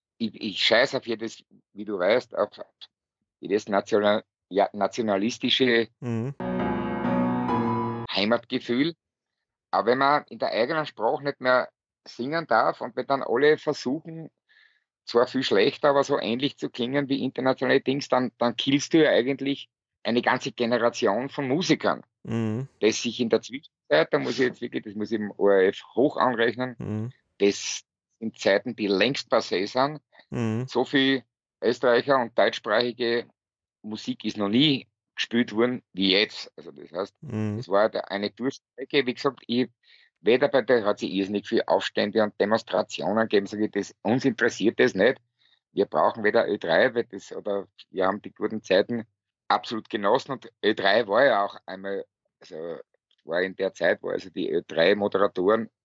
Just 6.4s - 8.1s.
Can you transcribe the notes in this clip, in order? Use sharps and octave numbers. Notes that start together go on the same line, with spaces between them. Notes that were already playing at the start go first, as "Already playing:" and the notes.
Already playing: C#2 B2 F#3
C#2
B2 F#3
A#2 G#5 B5